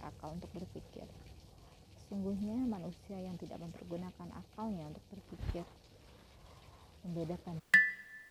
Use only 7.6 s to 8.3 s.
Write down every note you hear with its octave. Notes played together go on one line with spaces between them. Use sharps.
A6 B6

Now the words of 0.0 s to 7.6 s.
akal untuk berpikir sungguhnya manusia yang tidak mempergunakan akalnya untuk berpikir membedakan